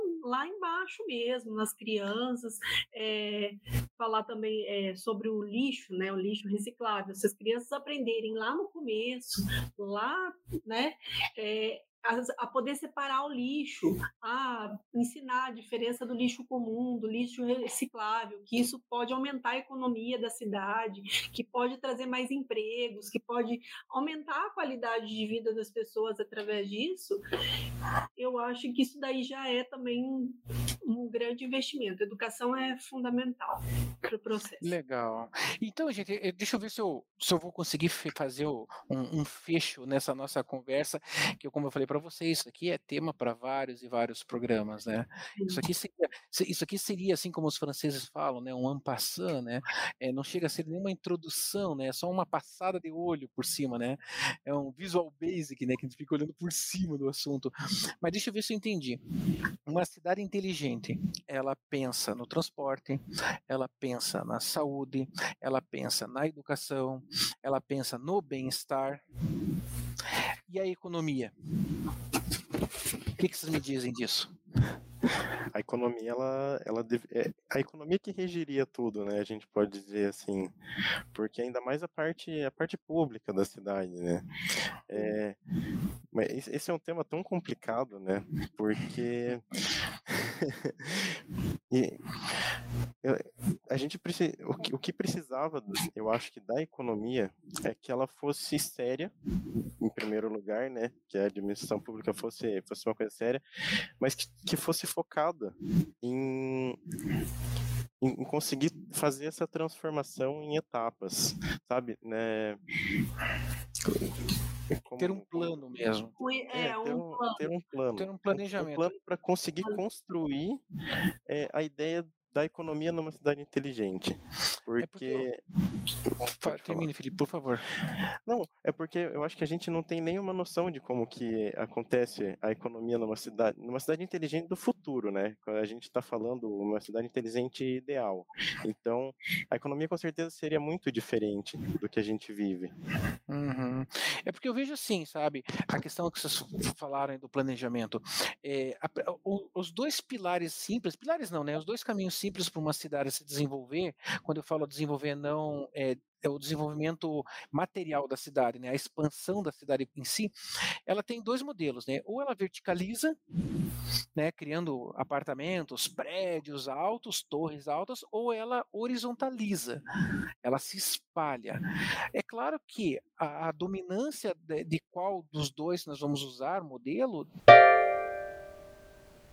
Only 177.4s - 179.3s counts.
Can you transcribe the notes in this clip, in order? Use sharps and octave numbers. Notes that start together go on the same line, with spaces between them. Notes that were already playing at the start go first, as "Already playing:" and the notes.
G4 D5 D#5 F5